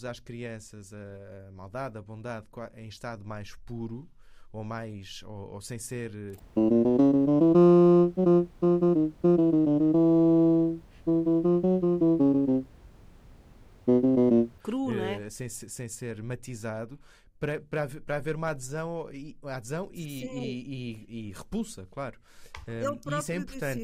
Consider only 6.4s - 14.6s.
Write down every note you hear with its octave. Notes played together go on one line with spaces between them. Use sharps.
A2
A#2
B2
C#3
C#3
D3
E3
F3
F#3
F3
F3
F3
D#3
F3
E3
D#3
D3
D#3
E3
E3
E3
F3
F#3
F3
E3
C#3
C#3
C3
B2
C3
B2
A#2